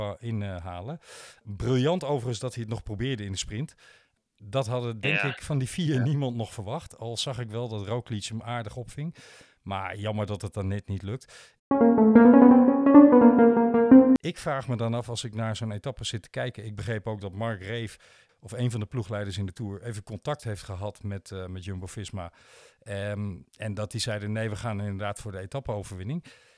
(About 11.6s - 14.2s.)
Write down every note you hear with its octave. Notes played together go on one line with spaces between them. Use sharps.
C#4
A#3
A3
A#3
B3
C#4
B3
C4
C#4
C#4
D4
B3
A#3
A#3
A#3
A#3
C4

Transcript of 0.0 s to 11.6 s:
inhalen. Briljant overigens dat hij het nog probeerde in de sprint. Dat hadden denk Ja. ik van die vier Ja. niemand nog verwacht. Al zag ik wel dat Roglic hem aardig opving. Maar jammer dat het dan net niet lukt.